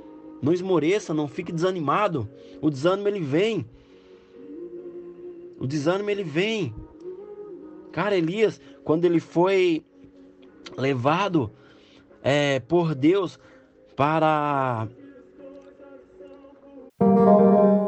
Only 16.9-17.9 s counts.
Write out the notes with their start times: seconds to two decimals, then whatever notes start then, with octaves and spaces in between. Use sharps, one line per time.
17.01 G3 A#3
17.15 G3 A#3
17.26 G#3
17.39 G3 A#3
17.52 G#3
17.58 G3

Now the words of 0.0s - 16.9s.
Não esmoreça, não fique desanimado. O desânimo ele vem. O desânimo ele vem. Cara, Elias, quando ele foi levado é, por Deus para